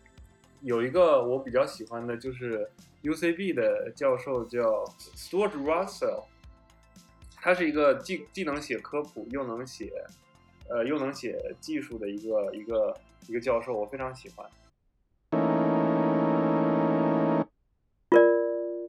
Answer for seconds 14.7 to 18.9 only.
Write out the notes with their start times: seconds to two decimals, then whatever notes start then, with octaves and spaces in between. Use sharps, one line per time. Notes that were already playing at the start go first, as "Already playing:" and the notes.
15.32 E3 A3 A#3 C#4 D#4
18.12 F4 A#4 D5